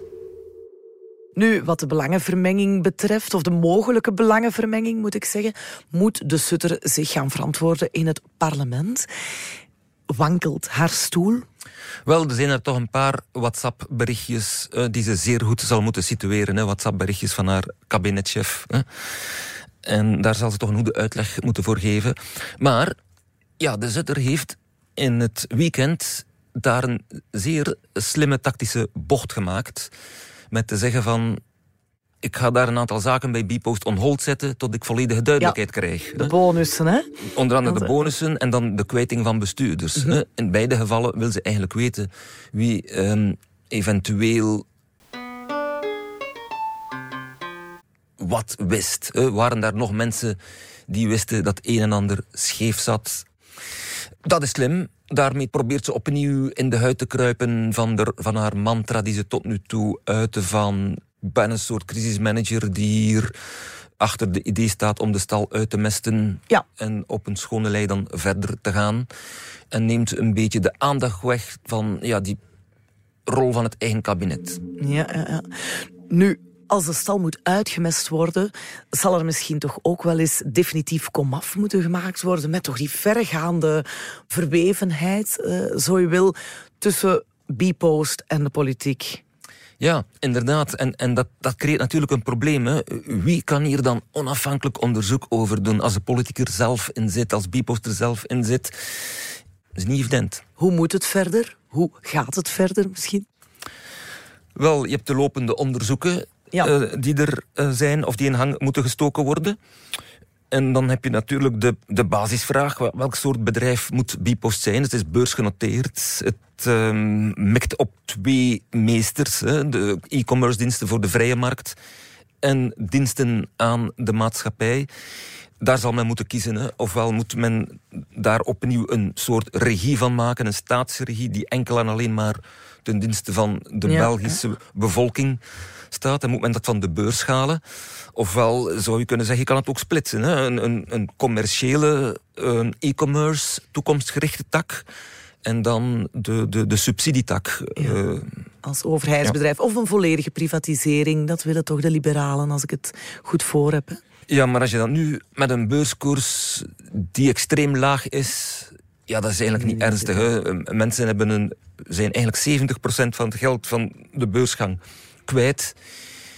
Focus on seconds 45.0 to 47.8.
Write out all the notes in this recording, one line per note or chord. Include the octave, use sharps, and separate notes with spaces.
B3
D4
G#4
C#5
A#4
A5
C3
C3
F3